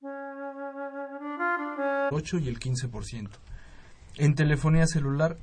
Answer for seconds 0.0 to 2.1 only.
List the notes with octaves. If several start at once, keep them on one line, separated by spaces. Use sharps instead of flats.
C#4
D4
F4
D4
C#4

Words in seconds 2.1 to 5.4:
8 y el 15%. En telefonía celular,